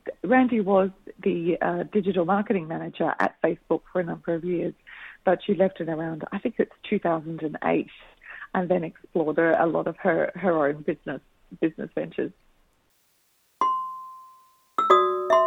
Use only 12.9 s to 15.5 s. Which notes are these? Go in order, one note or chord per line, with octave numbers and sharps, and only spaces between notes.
C6
E6
F#4 D5 D#6
E5 C6